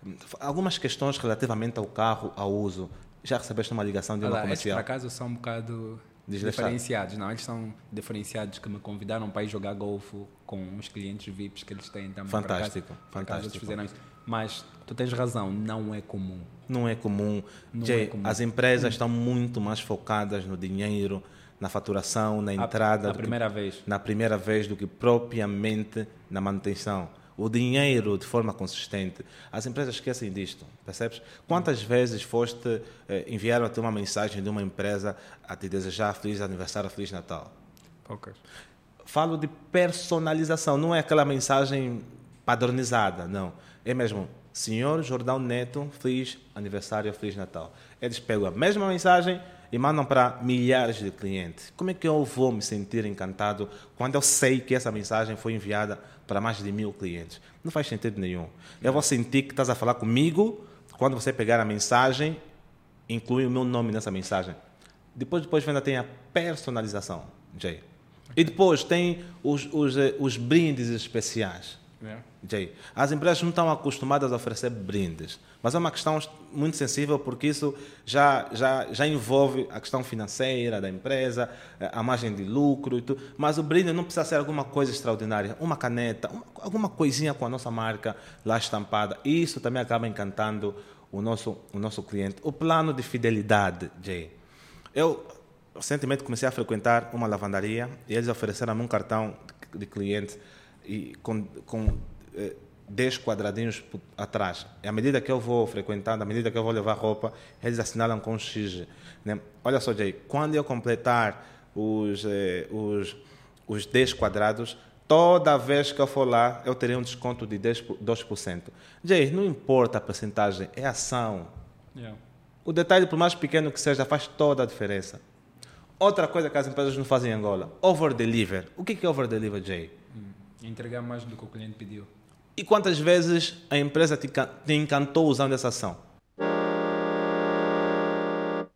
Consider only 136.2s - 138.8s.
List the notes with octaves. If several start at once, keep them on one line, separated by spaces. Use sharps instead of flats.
F3 G#3 D4 G4 A#4 C#5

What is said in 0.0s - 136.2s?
Algumas questões relativamente ao carro, ao uso. Já recebeste uma ligação de uma Olá, comercial? Estes, por acaso, são um bocado diferenciados. Não, eles são diferenciados que me convidaram para ir jogar golfe com os clientes VIPs que eles têm também. Fantástico, fantástico. Mas tu tens razão, não é comum. Não é comum. Não Jay, é comum. As empresas hum. estão muito mais focadas no dinheiro, na faturação, na entrada. Na primeira que, vez. Na primeira vez do que propriamente na manutenção o dinheiro de forma consistente. As empresas esquecem disto, percebes? Quantas vezes foste eh, enviar a uma mensagem de uma empresa a te desejar feliz aniversário, feliz Natal? Poucas. Falo de personalização, não é aquela mensagem padronizada, não. É mesmo, senhor Jordão Neto, feliz aniversário, feliz Natal. Eles pegam a mesma mensagem e mandam para milhares de clientes. Como é que eu vou me sentir encantado quando eu sei que essa mensagem foi enviada para mais de mil clientes? Não faz sentido nenhum. Eu vou sentir que estás a falar comigo quando você pegar a mensagem, inclui o meu nome nessa mensagem. Depois, depois ainda tem a personalização, Jay. E depois tem os, os, eh, os brindes especiais. Yeah. Jay, as empresas não estão acostumadas a oferecer brindes, mas é uma questão muito sensível porque isso já, já, já envolve a questão financeira da empresa, eh, a margem de lucro e tudo. Mas o brinde não precisa ser alguma coisa extraordinária, uma caneta, uma, alguma coisinha com a nossa marca lá estampada. Isso também acaba encantando o nosso, o nosso cliente. O plano de fidelidade, Jay. Eu recentemente comecei a frequentar uma lavandaria e eles ofereceram um cartão de cliente e com, com eh, 10 quadradinhos atrás. E à medida que eu vou frequentando, à medida que eu vou levar roupa, eles assinalam com X. Né? Olha só, Jay, quando eu completar os, eh, os, os 10 quadrados, toda vez que eu for lá, eu terei um desconto de 10, 2%. Jay, não importa a porcentagem, é ação. Yeah. O detalhe, por mais pequeno que seja, faz toda a diferença. Outra coisa que as empresas não fazem em Angola, over-deliver. O que é over-deliver, Jay? Hum. Entregar mais do que o cliente pediu. E quantas vezes a empresa te, te encantou usando essa ação?